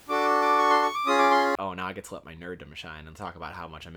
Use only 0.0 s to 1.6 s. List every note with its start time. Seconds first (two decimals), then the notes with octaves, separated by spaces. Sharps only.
0.09 D4 F#4 A4 D6
0.42 D6
0.58 C#6
0.70 C6
0.82 C#6
0.95 D6
1.06 C#4 F4 G#4 D#6
1.19 D6
1.31 C6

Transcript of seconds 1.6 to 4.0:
oh now i get to let my nerddom shine and talk about how much i'm